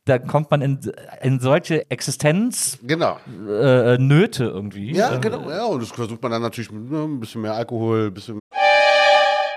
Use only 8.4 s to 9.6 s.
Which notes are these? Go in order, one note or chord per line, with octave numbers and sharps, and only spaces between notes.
D5 D#5 G5 G#5